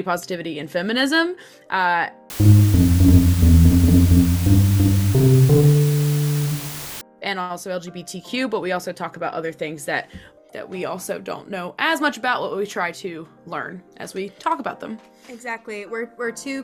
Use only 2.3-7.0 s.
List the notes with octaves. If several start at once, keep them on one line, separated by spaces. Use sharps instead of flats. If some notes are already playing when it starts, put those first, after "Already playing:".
G#2
F2
F#2
F2
E2
F2
E2
F2
F2
G2
G2
C3
D3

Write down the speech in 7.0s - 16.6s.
and also LGBTQ. But we also talk about other things that that we also don't know as much about. What we try to learn as we talk about them. Exactly. We're we're two